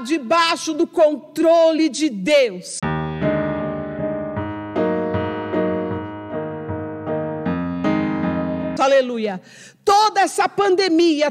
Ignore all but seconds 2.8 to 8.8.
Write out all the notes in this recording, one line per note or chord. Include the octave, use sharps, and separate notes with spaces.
D#2
D3 G#3 D#4
D#2
D3 G#3 D#4
G#2
F#3 A#3 D#4
G#2
F#3 A#3 D#4
G#2
D#3 A#3 D#4
G#2
D#3 A#3 D#4
F2
D#3 G#3 D#4
F2
D#4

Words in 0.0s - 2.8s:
debaixo do controle de Deus.